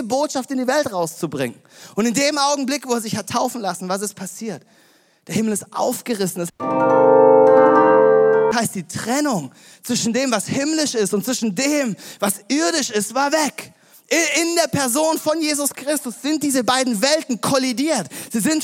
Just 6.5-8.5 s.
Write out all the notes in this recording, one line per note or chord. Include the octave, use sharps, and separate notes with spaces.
C3 D#3 G3 D5
C5
A#4
A4
C4
D4
D#4
D3 A3 G4
A#4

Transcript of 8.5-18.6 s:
heißt, die Trennung zwischen dem, was himmlisch ist und zwischen dem, was irdisch ist, war weg. In der Person von Jesus Christus sind diese beiden Welten kollidiert. Sie sind